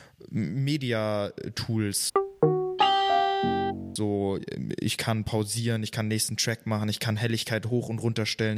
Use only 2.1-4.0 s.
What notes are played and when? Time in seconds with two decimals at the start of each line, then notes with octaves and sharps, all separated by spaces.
2.16 G4
2.43 D#3 F#4
2.80 G4 G5 G#5 D#6 F7
3.10 F5
3.43 F#1